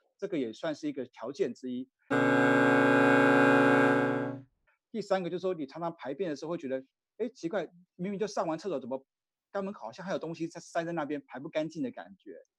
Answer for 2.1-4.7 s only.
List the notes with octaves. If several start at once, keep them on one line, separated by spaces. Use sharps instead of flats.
B2 D3 C#4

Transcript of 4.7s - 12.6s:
第三个就是说你常常排便的时候会觉得，哎，奇怪，明明就上完厕所怎么？肛门口好像还有东西在塞在那边排不干净的感觉，